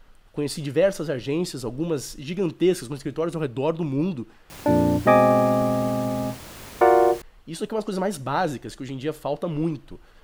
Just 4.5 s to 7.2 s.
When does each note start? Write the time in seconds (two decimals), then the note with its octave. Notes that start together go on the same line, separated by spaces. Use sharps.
4.66 F2 A#2 D4
5.05 B2 G#3 C4 D#5 G#5 D6
6.81 F4 F#4 A#4 D5 F#5